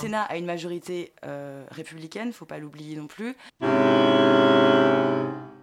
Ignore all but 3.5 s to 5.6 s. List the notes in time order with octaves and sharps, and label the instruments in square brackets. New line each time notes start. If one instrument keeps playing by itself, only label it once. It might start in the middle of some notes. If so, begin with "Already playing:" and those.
[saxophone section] G#2 C3 C#4 E4